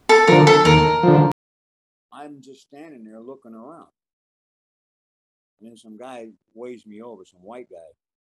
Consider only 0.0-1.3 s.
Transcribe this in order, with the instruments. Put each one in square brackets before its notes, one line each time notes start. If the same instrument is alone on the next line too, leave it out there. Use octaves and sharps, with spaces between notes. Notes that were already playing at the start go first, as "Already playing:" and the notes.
[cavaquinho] A4
[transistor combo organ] D3 F3 [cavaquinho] A#4
[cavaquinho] A4
[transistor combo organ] D#2 [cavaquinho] A#4
[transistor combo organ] D3 F3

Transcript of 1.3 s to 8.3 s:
I'm just standing there looking around. And then some guy waves me over, some white guy,